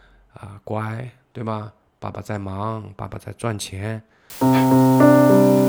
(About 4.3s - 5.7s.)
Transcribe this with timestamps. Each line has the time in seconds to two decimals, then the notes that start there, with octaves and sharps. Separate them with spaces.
4.41 C3
4.71 C3
5.00 D4
5.30 G3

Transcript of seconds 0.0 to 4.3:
：“啊，乖，对吧？爸爸在忙，爸爸在赚钱。”